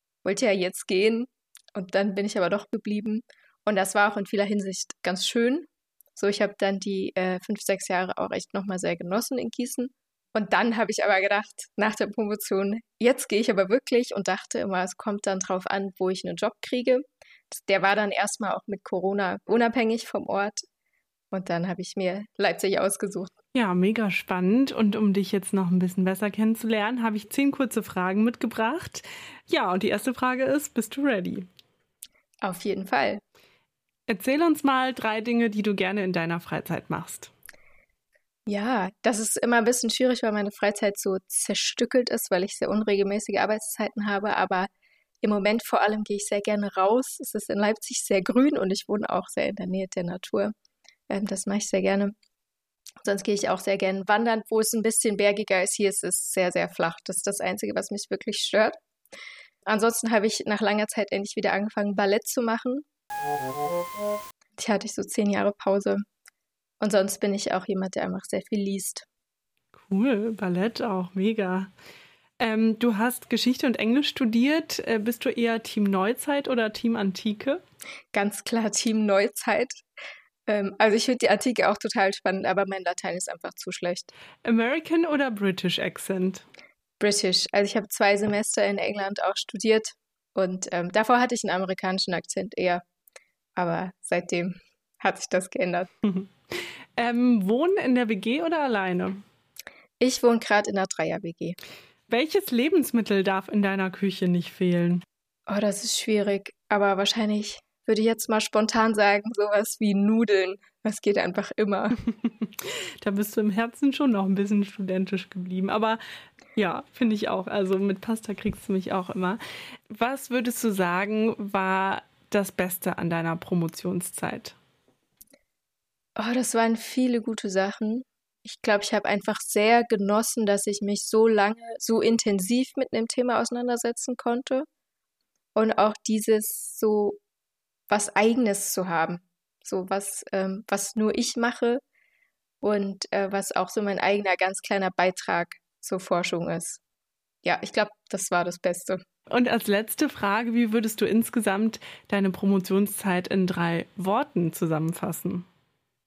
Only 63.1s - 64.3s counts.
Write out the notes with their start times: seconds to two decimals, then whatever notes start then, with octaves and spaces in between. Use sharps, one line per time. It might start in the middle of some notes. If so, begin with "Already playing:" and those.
Already playing: G#5
63.19 D3
63.34 C3
63.49 D3 C6
63.64 F3
63.95 G#3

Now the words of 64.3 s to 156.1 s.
Die hatte ich so zehn Jahre Pause. Und sonst bin ich auch jemand, der einfach sehr viel liest. Cool, Ballett auch, mega. Ähm, du hast Geschichte und Englisch studiert. Äh, bist du eher Team Neuzeit oder Team Antike? Ganz klar Team Neuzeit. Ähm, also ich finde die Antike auch total spannend, aber mein Latein ist einfach zu schlecht. American oder British Accent? British. Also ich habe zwei Semester in England auch studiert und ähm, davor hatte ich einen amerikanischen Akzent eher. Aber seitdem hat sich das geändert. ähm, wohnen in der WG oder alleine? Ich wohne gerade in einer Dreier-WG. Welches Lebensmittel darf in deiner Küche nicht fehlen? Oh, das ist schwierig, aber wahrscheinlich würde jetzt mal spontan sagen, sowas wie Nudeln. Das geht einfach immer. da bist du im Herzen schon noch ein bisschen studentisch geblieben. Aber ja, finde ich auch. Also mit Pasta kriegst du mich auch immer. Was würdest du sagen, war das Beste an deiner Promotionszeit? Oh, das waren viele gute Sachen. Ich glaube, ich habe einfach sehr genossen, dass ich mich so lange, so intensiv mit einem Thema auseinandersetzen konnte. Und auch dieses so was Eigenes zu haben. So was, ähm, was nur ich mache und äh, was auch so mein eigener ganz kleiner Beitrag zur Forschung ist. Ja, ich glaube, das war das Beste. Und als letzte Frage, wie würdest du insgesamt deine Promotionszeit in drei Worten zusammenfassen?